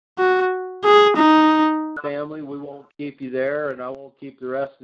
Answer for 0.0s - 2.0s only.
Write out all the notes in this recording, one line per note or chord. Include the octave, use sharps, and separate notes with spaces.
F#4
G#4
D#4